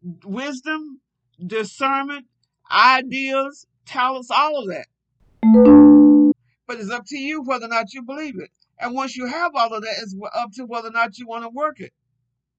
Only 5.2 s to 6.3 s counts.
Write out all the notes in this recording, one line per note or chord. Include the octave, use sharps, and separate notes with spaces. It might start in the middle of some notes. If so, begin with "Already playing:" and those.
A3
B4
D4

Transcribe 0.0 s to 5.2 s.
wisdom, discernment, ideas, talents, all of that.